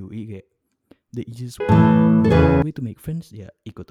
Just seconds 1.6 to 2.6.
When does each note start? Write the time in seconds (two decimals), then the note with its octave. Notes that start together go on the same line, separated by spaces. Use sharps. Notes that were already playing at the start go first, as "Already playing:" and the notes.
Already playing: G#4 B4
1.69 A2 E3
2.24 A4
2.30 E2 C#3 E3 G#4 B4